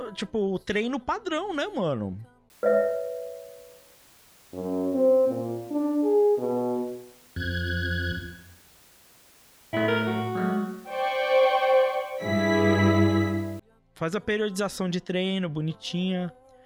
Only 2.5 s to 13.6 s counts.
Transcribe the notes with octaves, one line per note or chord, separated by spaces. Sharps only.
B4 C#5 E5
F#2
C4
A#2
D4
G#4
B2
F2 F#6 G#6
A2 A3 E4
A#4
F#4
F#3 G#3 A3
C5 D5 G5 C#6
G2 E4 G#4 B6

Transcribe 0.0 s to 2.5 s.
tipo, o treino padrão, né, mano?